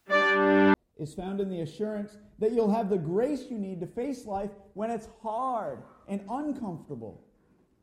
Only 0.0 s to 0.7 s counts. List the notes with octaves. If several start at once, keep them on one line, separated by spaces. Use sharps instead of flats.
G3 D4 D5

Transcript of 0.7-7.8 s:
is found in the assurance that you'll have the grace you need to face life when it's hard and uncomfortable.